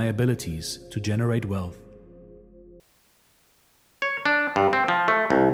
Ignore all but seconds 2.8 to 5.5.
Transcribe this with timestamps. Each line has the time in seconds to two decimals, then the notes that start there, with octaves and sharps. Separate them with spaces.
4.02 C#5
4.26 D4
4.56 G2
4.73 C4
4.88 F3
5.08 A3
5.30 C2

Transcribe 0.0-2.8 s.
abilities to generate wealth.